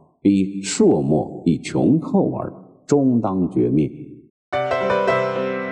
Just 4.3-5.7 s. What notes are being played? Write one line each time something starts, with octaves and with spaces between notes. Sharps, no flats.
C3 D5 F#5
C5 E5
G3 C4
B4 D5
C3 C5 E5
G3 C4